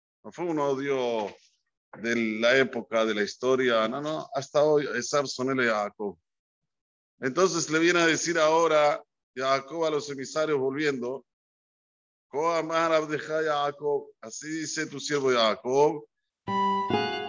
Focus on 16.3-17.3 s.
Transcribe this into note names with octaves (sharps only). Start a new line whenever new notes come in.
G3 B5
F#4 G#4 F5 F#6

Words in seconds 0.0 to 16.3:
No fue un odio de la época, de la historia, no, no, hasta hoy Esab son él y a Jacob. Entonces le viene a decir ahora Jacob a los emisarios volviendo, así dice tu siervo Jacob,